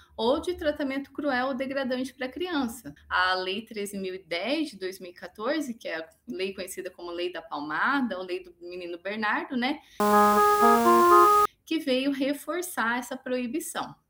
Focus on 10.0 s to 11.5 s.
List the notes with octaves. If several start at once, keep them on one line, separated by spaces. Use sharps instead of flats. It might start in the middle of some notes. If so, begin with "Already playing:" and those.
Already playing: G#3
G#4
G#4
A#3
F4
G#4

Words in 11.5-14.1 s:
que veio reforçar essa proibição.